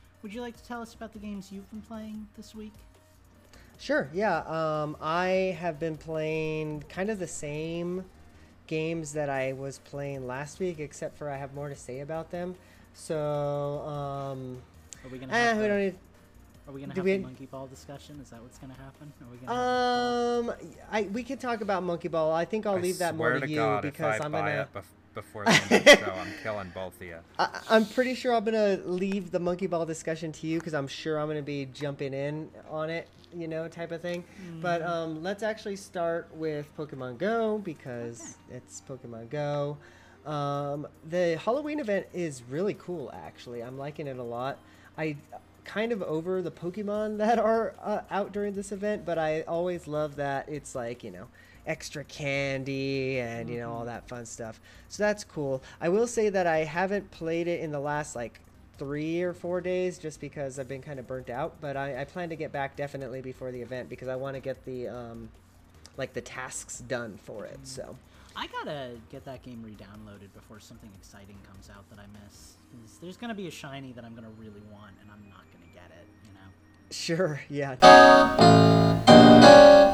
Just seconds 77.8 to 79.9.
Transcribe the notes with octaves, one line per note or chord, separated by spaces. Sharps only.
F#3 B3 C#4 D#4 C#5
A1 F4
A#1 D#2 B2 G5 C6
G3 C#4 F4 B4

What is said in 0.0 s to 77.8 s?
would you like to tell us about the games you've been playing this week? Sure, yeah. Um, I have been playing kind of the same games that I was playing last week, except for I have more to say about them. So, um, Are we gonna eh, we don't need. Are we gonna have we- the monkey ball discussion? Is that what's gonna happen? Are we gonna Um, I we could talk about Monkey Ball. I think I'll I leave that more to, to you God, because if I I'm buy gonna. it bef- before the end of the show, I'm killing both of you. I, I'm pretty sure I'm gonna leave the monkey ball discussion to you because I'm sure I'm gonna be jumping in on it, you know, type of thing. But um, let's actually start with Pokemon Go because it's Pokemon Go. Um, the Halloween event is really cool. Actually, I'm liking it a lot. I kind of over the Pokemon that are uh, out during this event, but I always love that it's like you know extra candy and you know all that fun stuff. So that's cool. I will say that I haven't played it in the last like three or four days just because I've been kind of burnt out. But I, I plan to get back definitely before the event because I want to get the um, like the tasks done for it. So I gotta get that game re-downloaded before something exciting comes out that I miss. there's gonna be a shiny that I'm gonna really want, and I'm not gonna get it. You know. Sure. Yeah.